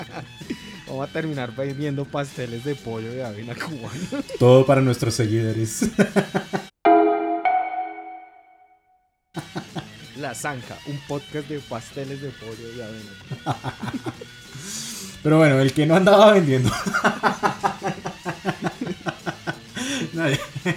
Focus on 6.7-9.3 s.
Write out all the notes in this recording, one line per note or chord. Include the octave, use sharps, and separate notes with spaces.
E4 G#4 F5 G5
F#5